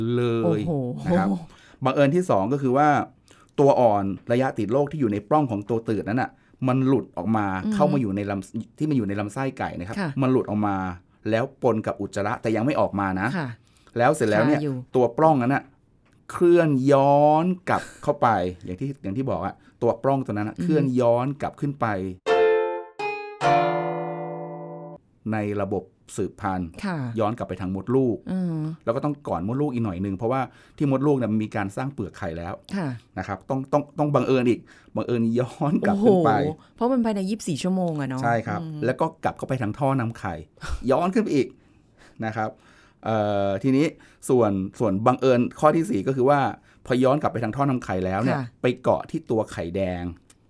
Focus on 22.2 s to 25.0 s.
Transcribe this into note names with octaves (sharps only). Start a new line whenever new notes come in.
F4 A4 C5
G#4
E2 D3 B3 F4 D5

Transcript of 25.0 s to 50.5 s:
ในระบบสืบพันธุ์ค่ะย้อนกลับไปทางมดลูกอืมแล้วก็ต้องก่อนมดลูกอีกหน่อยหนึ่งเพราะว่าที่มดลูกเนี่ยมันมีการสร้างเปลือกไข่แล้วค่ะนะครับต้องต้องต้องบังเอิญอีกบังเอิญย้อนกลับโอ้โหขึ้นไปเพราะมันภายในยีิบสี่ชั่วโมงอะเนาะใช่ครับ แล้วก็กลับเข้าไปทางท่อนำไข่ย้อนขึ้นไปอีกนะครับเอ่อทีนี้ส่วนส่วนบังเอิญข้อที่สี่ก็คือว่าพอย้อนกลับไปทางท่อนำไข่แล้วเนี่ยค่ะไปเกาะที่ตัวไข่แดง